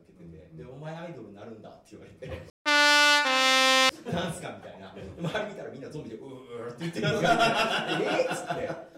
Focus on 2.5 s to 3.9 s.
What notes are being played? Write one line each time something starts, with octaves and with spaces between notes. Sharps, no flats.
D4
C4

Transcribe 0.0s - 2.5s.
の受けてて、でお前アイドルになるんだって言われて